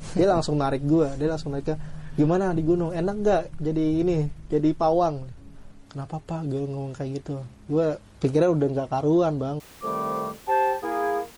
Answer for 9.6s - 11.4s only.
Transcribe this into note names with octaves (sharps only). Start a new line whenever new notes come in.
C2 F2 D#3 G3 A3 D6
G4 C5 A5
A#3 E4 G#4